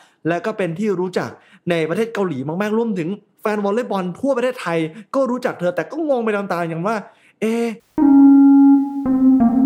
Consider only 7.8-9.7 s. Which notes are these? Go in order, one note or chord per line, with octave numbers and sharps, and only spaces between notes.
D#4
C#4
C4
A#3
C4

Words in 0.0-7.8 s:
และก็เป็นที่รู้จักในประเทศเกาหลีมากๆรวมถึงแฟนวอลเลย์บอลทั่วประเทศไทยก็รู้จักเธอแต่ก็งงไปตามๆอย่างว่าเอ